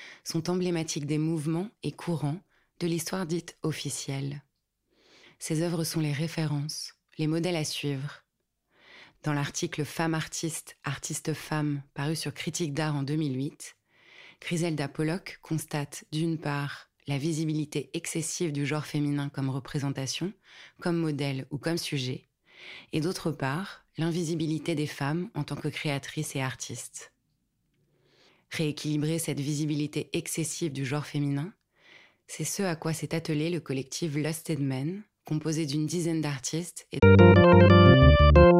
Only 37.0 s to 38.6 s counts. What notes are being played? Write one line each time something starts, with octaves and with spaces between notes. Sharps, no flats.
G2 A#4
F3 A#4
F3 D5
C5
G2 A#4
C5
F3 D5
C3
D2
D2
F3 C5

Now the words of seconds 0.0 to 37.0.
sont emblématiques des mouvements et courants de l'histoire dite officielle. Ces œuvres sont les références, les modèles à suivre. Dans l'article Femme artiste, artiste femme paru sur Critique d'art en 2008, Griselda Pollock constate d'une part la visibilité excessive du genre féminin comme représentation, comme modèle ou comme sujet, et d'autre part, l'invisibilité des femmes en tant que créatrices et artistes. Rééquilibrer cette visibilité excessive du genre féminin, c'est ce à quoi s'est attelé le collectif Lusted Men, composé d'une dizaine d'artistes et